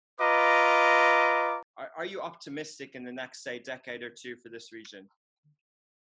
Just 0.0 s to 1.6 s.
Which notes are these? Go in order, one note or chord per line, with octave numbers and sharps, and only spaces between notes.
F4 B4 D#5 A#5 D6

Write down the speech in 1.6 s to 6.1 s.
Are, are you optimistic in the next say decade or two for this region?